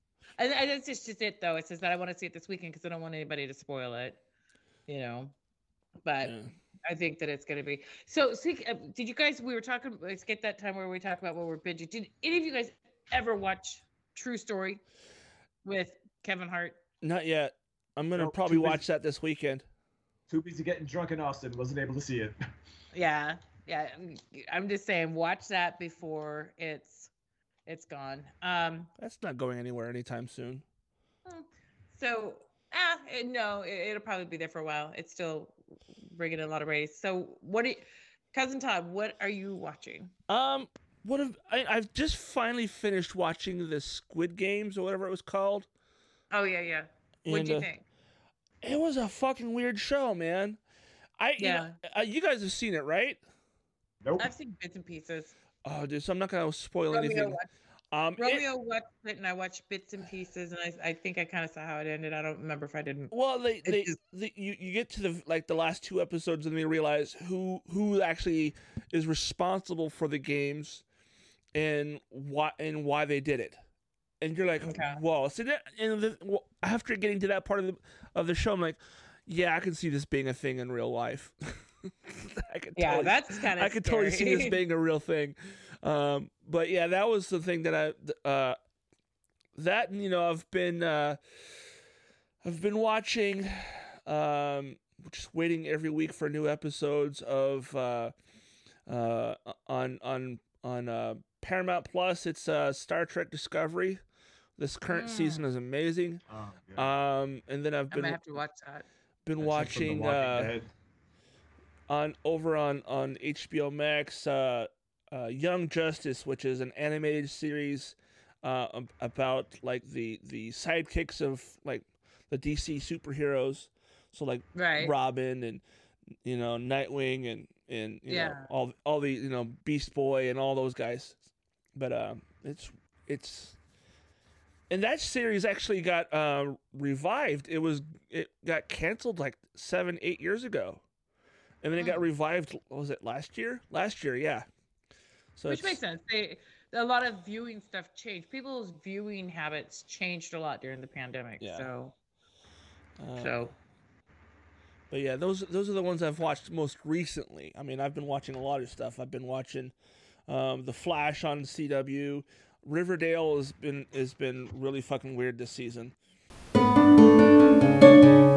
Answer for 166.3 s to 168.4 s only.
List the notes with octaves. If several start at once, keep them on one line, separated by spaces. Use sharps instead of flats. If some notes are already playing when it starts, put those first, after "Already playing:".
B3 B4
D4
A3
D4
C#4
C#3
D4 C#5
C#3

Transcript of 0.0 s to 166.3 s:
And, and it's just, just it though. It says that I want to see it this weekend because I don't want anybody to spoil it. You know, but Yeah. I think that it's going to be. So, speak, uh, did you guys? We were talking. Let's get that time where we talk about what we're binging. Did any of you guys ever watch True Story with Kevin Hart? Not yet. I'm gonna Nope, probably too busy. watch that this weekend. too busy getting drunk in Austin, wasn't able to see it. Yeah, yeah. I'm- I'm just saying, watch that before it's it's gone. Um, That's not going anywhere anytime soon. so ah, no, it, it'll probably be there for a while. It's still bringing in a lot of ratings. So, what, do you, cousin Todd? What are you watching? Um, what have I? I've just finally finished watching the Squid Games or whatever it was called. Oh yeah, yeah. What'd And, you uh, think? It was a fucking weird show, man. I you, know, uh, you guys have seen it, right? Nope. I've seen bits and pieces. Oh, dude, so I'm not gonna spoil Romeo anything. Um, it- Romeo watched it, and I watched bits and pieces, and I, I think I kind of saw how it ended. I don't remember if I didn't. well, they, they, you, you get to the like the last two episodes and they realize who who actually is responsible for the games and why and why they did it. And you're like, Okay. whoa! So that, and the, well, after getting to that part of the of the show, I'm like, yeah, I can see this being a thing in real life. I could Yeah, totally, that's kind of. I could totally see this being a real thing. Um, but yeah, that was the thing that I uh, that you know I've been uh, I've been watching, um, just waiting every week for new episodes of uh, uh, on on on uh, Paramount Plus. It's uh, Star Trek Discovery. This current Mm. season is amazing. Oh. Um, and then I've I been have to watch that. been That's watching Walking uh, Dead. On over on on HBO Max, uh, uh, Young Justice, which is an animated series uh, about like the the sidekicks of like the DC superheroes. So like Right. Robin and you know Nightwing and and you know Yeah. all all the you know Beast Boy and all those guys. But um, it's it's and that series actually got uh, revived. It was it got canceled like seven eight years ago, and then it got Hmm. revived. What was it last year? Last year, yeah. So Which makes sense. They a lot of viewing stuff changed. People's viewing habits changed a lot during the pandemic. Yeah. So uh, so But yeah, those those are the ones I've watched most recently. I mean, I've been watching a lot of stuff. I've been watching um, the Flash on CW. Riverdale has been has been really fucking weird this season,